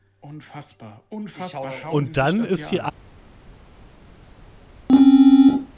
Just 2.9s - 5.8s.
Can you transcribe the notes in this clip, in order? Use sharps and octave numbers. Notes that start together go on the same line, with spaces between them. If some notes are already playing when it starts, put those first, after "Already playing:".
C4 C#4